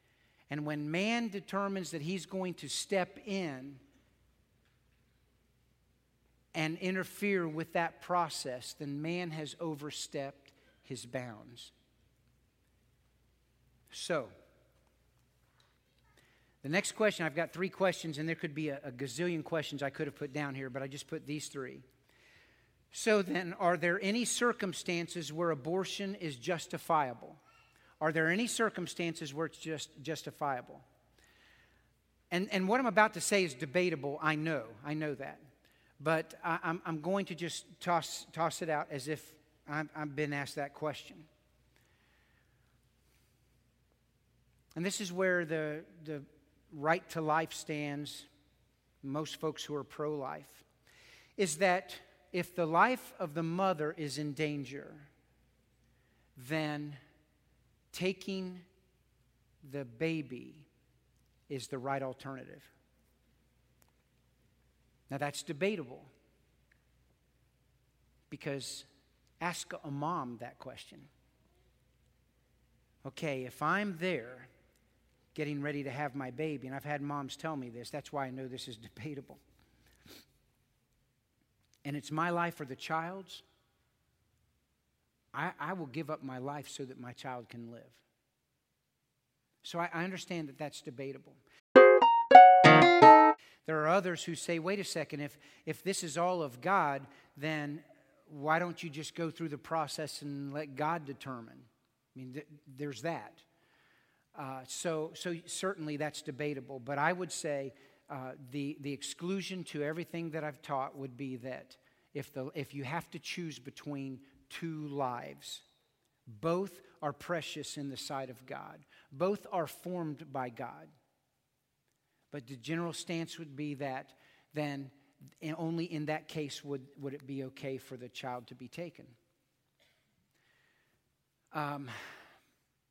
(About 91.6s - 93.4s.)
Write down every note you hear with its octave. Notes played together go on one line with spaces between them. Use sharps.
F#4 G#4 C5
A#5
C#5 F#5
D#3 F3 A#3
F4
D#4 A4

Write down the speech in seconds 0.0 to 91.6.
And when man determines that he's going to step in and interfere with that process, then man has overstepped his bounds. So, the next question, I've got three questions, and there could be a, a, gazillion questions I could have put down here, but I just put these three. So then, are there any circumstances where abortion is justifiable? Are there any circumstances where it's just justifiable? And, and what I'm about to say is debatable, I know, I know that. But I, I'm, I'm going to just toss, toss it out as if I've, I've been asked that question. And this is where the, the right to life stands, most folks who are pro life, is that if the life of the mother is in danger, then taking the baby is the right alternative. Now, that's debatable because ask a mom that question. Okay, if I'm there getting ready to have my baby. And I've had moms tell me this. That's why I know this is debatable. And it's my life or the child's. I, I will give up my life so that my child can live. So I, I understand that that's debatable.